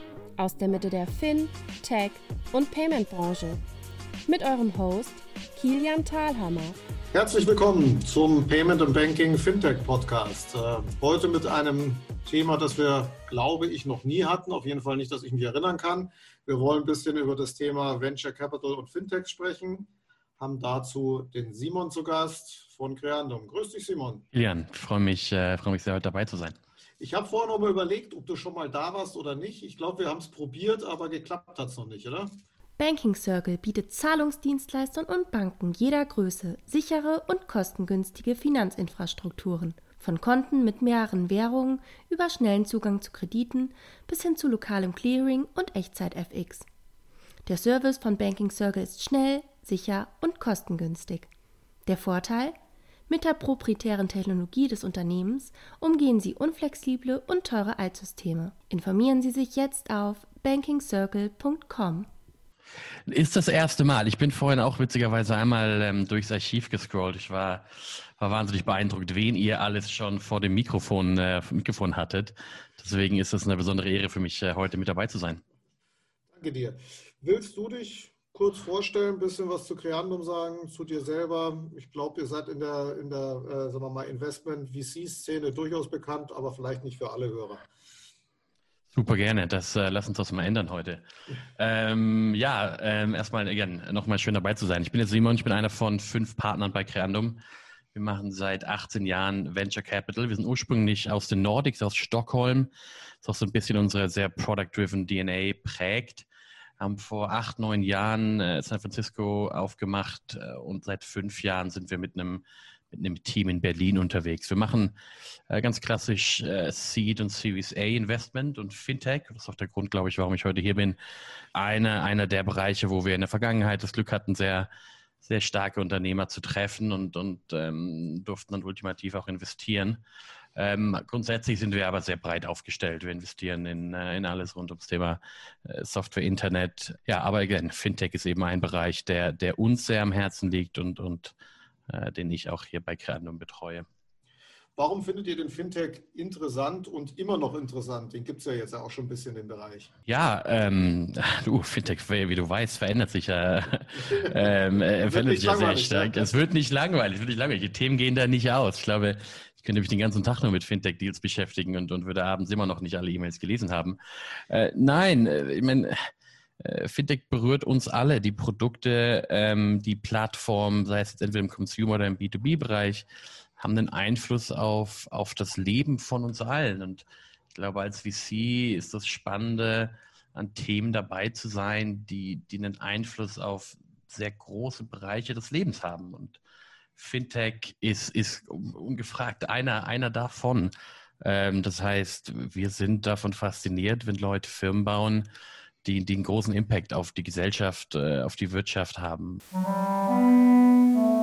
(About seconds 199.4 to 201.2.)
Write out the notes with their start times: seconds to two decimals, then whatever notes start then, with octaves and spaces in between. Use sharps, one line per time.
199.54 F#3
199.65 G3
200.08 B3
200.95 A3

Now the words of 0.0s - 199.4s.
aus der Mitte der Fin, Tech und Payment-Branche. Mit eurem Host Kilian Thalhammer. Herzlich willkommen zum Payment and Banking Fintech Podcast. Äh, heute mit einem Thema, das wir, glaube ich, noch nie hatten. Auf jeden Fall nicht, dass ich mich erinnern kann. Wir wollen ein bisschen über das Thema Venture Capital und Fintech sprechen. Haben dazu den Simon zu Gast von Creandum. Grüß dich, Simon. Jan, freue mich, äh, freue mich sehr, heute dabei zu sein. Ich habe vorher noch mal überlegt, ob du schon mal da warst oder nicht. Ich glaube, wir haben es probiert, aber geklappt hat es noch nicht, oder? Banking Circle bietet Zahlungsdienstleistern und Banken jeder Größe sichere und kostengünstige Finanzinfrastrukturen. Von Konten mit mehreren Währungen über schnellen Zugang zu Krediten bis hin zu lokalem Clearing und Echtzeit-FX. Der Service von Banking Circle ist schnell, sicher und kostengünstig. Der Vorteil? Mit der proprietären Technologie des Unternehmens umgehen Sie unflexible und teure Altsysteme. Informieren Sie sich jetzt auf bankingcircle.com. Ist das erste Mal. Ich bin vorhin auch witzigerweise einmal ähm, durchs Archiv gescrollt. Ich war, war wahnsinnig beeindruckt, wen ihr alles schon vor dem Mikrofon, äh, Mikrofon hattet. Deswegen ist es eine besondere Ehre für mich, äh, heute mit dabei zu sein. Danke dir. Willst du dich kurz vorstellen, ein bisschen was zu Creandum sagen, zu dir selber? Ich glaube, ihr seid in der, in der äh, Investment-VC-Szene durchaus bekannt, aber vielleicht nicht für alle Hörer. Super gerne. Das äh, lass uns das mal ändern heute. Ähm, ja, ähm, erstmal again, nochmal schön dabei zu sein. Ich bin jetzt Simon, ich bin einer von fünf Partnern bei Creandum. Wir machen seit 18 Jahren Venture Capital. Wir sind ursprünglich aus den Nordics, aus Stockholm. Das ist auch so ein bisschen unsere sehr product-driven DNA prägt. Haben vor acht, neun Jahren äh, San Francisco aufgemacht äh, und seit fünf Jahren sind wir mit einem mit einem Team in Berlin unterwegs. Wir machen äh, ganz klassisch äh, Seed und Series A Investment und Fintech. Das ist auch der Grund, glaube ich, warum ich heute hier bin. Eine, einer der Bereiche, wo wir in der Vergangenheit das Glück hatten, sehr, sehr starke Unternehmer zu treffen und, und ähm, durften dann ultimativ auch investieren. Ähm, grundsätzlich sind wir aber sehr breit aufgestellt. Wir investieren in, äh, in alles rund ums Thema äh, Software, Internet. Ja, aber again, Fintech ist eben ein Bereich, der, der uns sehr am Herzen liegt und, und den ich auch hier bei Creandum betreue. Warum findet ihr den Fintech interessant und immer noch interessant? Den gibt es ja jetzt auch schon ein bisschen den Bereich. Ja, ähm, du, Fintech, wie du weißt, verändert sich ja, ähm, äh, verändert sich ja sehr stark. Es wird nicht langweilig, es wird nicht langweilig. Die Themen gehen da nicht aus. Ich glaube, ich könnte mich den ganzen Tag nur mit Fintech-Deals beschäftigen und, und würde abends immer noch nicht alle E-Mails gelesen haben. Äh, nein, äh, ich meine, äh, Fintech berührt uns alle. Die Produkte, ähm, die Plattform, sei es jetzt entweder im Consumer oder im B2B-Bereich, haben einen Einfluss auf, auf das Leben von uns allen. Und ich glaube, als VC ist das Spannende, an Themen dabei zu sein, die, die einen Einfluss auf sehr große Bereiche des Lebens haben. Und Fintech ist, ist ungefragt einer, einer davon. Ähm, das heißt, wir sind davon fasziniert, wenn Leute Firmen bauen, die, die einen großen Impact auf die Gesellschaft, äh, auf die Wirtschaft haben.